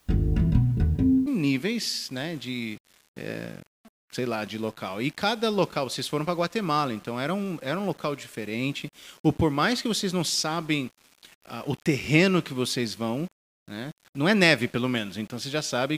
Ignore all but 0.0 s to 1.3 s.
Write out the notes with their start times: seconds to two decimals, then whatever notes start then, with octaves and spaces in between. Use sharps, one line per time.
0.09 G1 D#2
0.36 F2 E3
0.52 B2 B3
0.77 D#2 D3
0.99 F2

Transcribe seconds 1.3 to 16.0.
níveis, né, de. é, sei lá, de local. E cada local, vocês foram para Guatemala, então era um, era um local diferente. Ou por mais que vocês não sabem ah, o terreno que vocês vão, né? Não é neve, pelo menos. Então você já sabe